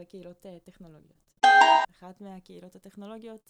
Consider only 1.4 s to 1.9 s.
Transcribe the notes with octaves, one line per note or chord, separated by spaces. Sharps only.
G#4 G5
E4 A#5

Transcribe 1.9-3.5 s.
אחת מהקהילות הטכנולוגיות